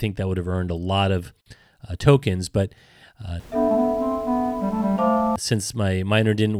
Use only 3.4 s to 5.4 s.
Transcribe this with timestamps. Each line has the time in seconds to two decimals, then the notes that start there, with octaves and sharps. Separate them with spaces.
3.52 B3 D4 A4 E5
3.70 A3
3.76 B3
4.00 C4
4.25 B3
4.61 G3
4.71 A3
4.82 G3
4.98 A3 C5 F5 A5 D6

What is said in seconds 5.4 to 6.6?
since my miner didn't